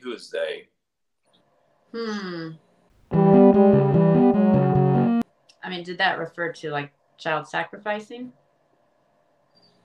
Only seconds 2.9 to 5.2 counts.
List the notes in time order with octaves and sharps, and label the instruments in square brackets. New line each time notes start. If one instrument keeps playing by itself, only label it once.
[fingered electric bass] E3 [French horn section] G3
[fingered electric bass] B3
[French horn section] G3 [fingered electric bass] G#3
[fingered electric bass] C#3
[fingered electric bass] E3 [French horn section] G3
[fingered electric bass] B3
[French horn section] F#3 [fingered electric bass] G#3
[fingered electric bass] C#3
C#3
A#3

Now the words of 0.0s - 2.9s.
Who is they? Hmm.